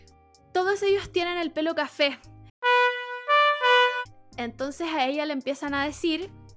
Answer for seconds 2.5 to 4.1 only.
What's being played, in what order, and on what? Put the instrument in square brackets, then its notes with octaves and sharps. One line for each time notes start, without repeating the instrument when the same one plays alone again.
[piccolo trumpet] B4
D5
B4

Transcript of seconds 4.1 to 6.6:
Entonces a ella le empiezan a decir